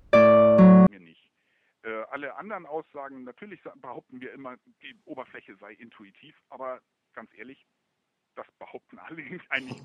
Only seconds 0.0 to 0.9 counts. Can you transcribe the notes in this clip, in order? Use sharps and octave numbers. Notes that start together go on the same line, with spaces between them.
A2 D5
F#3